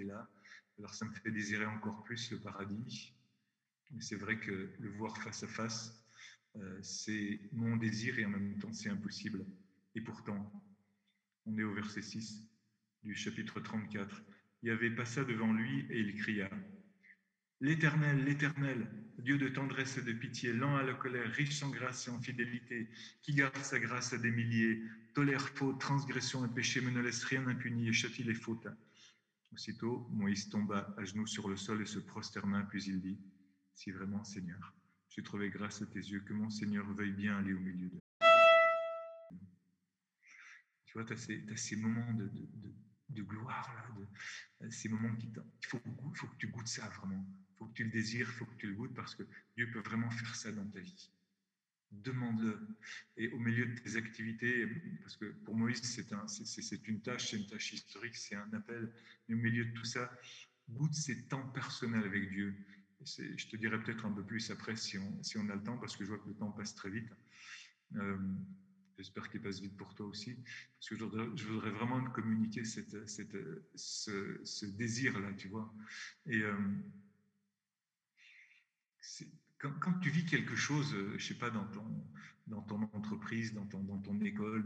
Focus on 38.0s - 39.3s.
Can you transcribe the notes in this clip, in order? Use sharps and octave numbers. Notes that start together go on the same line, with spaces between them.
E5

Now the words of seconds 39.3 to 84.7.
nous. Tu vois, tu as, ces moments de, gloire, là, de, ces moments qui... Il faut, faut que tu goûtes ça, vraiment faut que tu le désires, il faut que tu le goûtes parce que Dieu peut vraiment faire ça dans ta vie. Demande-le. Et au milieu de tes activités, parce que pour Moïse, c'est un, une tâche, c'est une tâche historique, c'est un appel. Mais au milieu de tout ça, goûte ces temps personnels avec Dieu. je te dirai peut-être un peu plus après si on, si on a le temps, parce que je vois que le temps passe très vite. Euh, j'espère qu'il passe vite pour toi aussi, parce que je voudrais, vraiment communiquer cette, cette, ce, désir-là, tu vois. Et. Euh, quand, tu vis quelque chose, je je sais pas, dans ton, entreprise, dans ton, école,